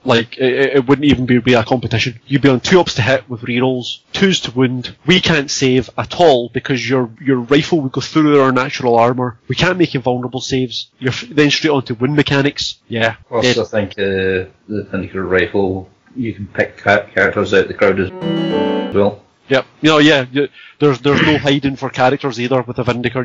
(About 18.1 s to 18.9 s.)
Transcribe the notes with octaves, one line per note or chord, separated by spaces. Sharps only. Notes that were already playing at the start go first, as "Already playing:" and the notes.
Already playing: F#3
E3 G3
C#4
A3 C4 D4
B3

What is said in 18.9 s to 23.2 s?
well. Yep. No, yeah. you- There's there's no hiding for characters either with a Vindicator.